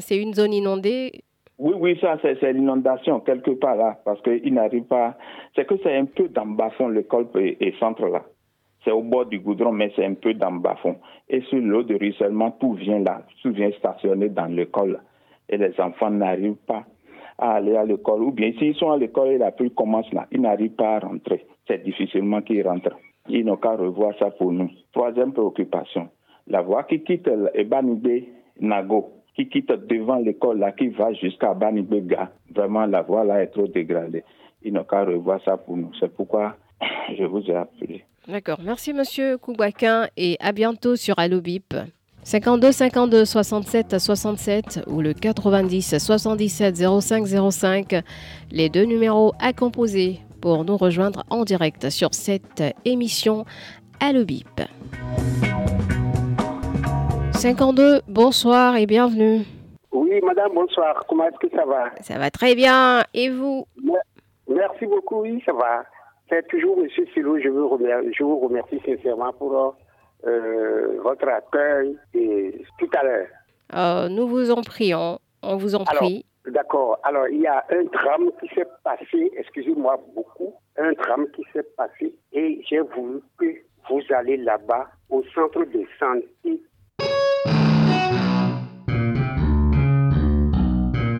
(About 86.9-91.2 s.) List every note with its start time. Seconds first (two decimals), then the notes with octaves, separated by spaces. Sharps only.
87.00 C#5
87.47 D#3 A3
87.87 F#4
88.11 B2 F#3
88.88 A#2
89.15 C3
89.37 D2
89.72 C#3
90.11 D2
90.53 B1
90.94 A#2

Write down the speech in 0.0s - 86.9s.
c'est une zone inondée? Oui, oui, ça c'est l'inondation quelque part là parce qu'il n'arrive pas. C'est que c'est un peu dans bas fond l'école et, centre là. C'est au bord du goudron, mais c'est un peu dans bas fond. Et sur l'eau de ruissellement, tout vient là, tout vient stationner dans l'école. Et les enfants n'arrivent pas à aller à l'école. Ou bien s'ils sont à l'école et la pluie commence là, ils n'arrivent pas à rentrer c'est difficilement qu'ils rentrent. Ils n'ont qu'à revoir ça pour nous. Troisième préoccupation, la voie qui quitte Ebanibé Nago, qui quitte devant l'école là, qui va jusqu'à Banibega, vraiment la voie là est trop dégradée. Ils n'ont qu'à revoir ça pour nous. C'est pourquoi je vous ai appelé. D'accord. Merci, monsieur Koubakin, et à bientôt sur Allobip. 52 52 67 67 ou le 90 77 05 05, les deux numéros à composer pour nous rejoindre en direct sur cette émission Allo Bip. 52, bonsoir et bienvenue. Oui, madame, bonsoir. Comment est-ce que ça va? Ça va très bien. Et vous? Merci beaucoup, oui, ça va. C'est toujours monsieur Silo, je vous remercie, je vous remercie sincèrement pour euh, votre accueil et tout à l'heure. Euh, nous vous en prions, on vous en prie. D'accord. Alors, il y a un drame qui s'est passé, excusez-moi beaucoup, un drame qui s'est passé et j'ai voulu que vous allez là-bas au centre de santé